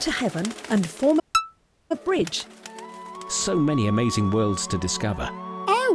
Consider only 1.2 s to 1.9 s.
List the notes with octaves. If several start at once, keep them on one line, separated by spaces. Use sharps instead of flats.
E6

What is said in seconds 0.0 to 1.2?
to heaven and form